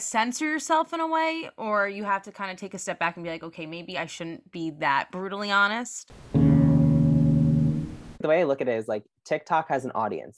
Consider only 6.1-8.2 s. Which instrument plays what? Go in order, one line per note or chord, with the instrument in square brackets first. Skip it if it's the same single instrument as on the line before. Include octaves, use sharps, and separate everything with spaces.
[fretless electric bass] F1 D#2 C#3